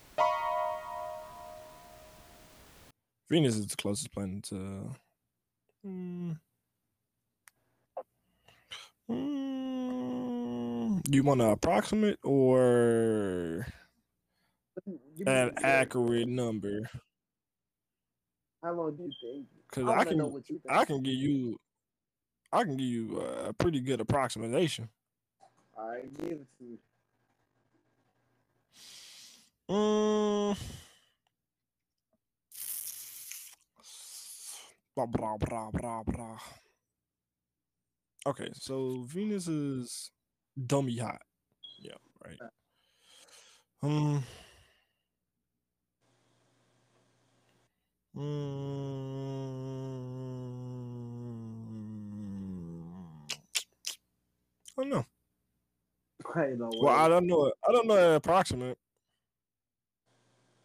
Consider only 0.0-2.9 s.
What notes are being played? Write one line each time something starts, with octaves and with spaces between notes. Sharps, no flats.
D#5 F5 A#5 B5 C#6